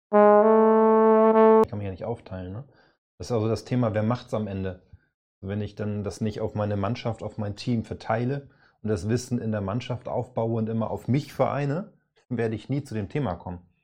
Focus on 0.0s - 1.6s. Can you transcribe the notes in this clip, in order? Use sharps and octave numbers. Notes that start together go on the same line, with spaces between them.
G#3
A3
A3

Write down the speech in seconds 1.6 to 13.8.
ich kann mich ja nicht aufteilen. Ne? Das ist also das Thema, wer macht es am Ende? Wenn ich dann das nicht auf meine Mannschaft, auf mein Team verteile und das Wissen in der Mannschaft aufbaue und immer auf mich vereine, werde ich nie zu dem Thema kommen.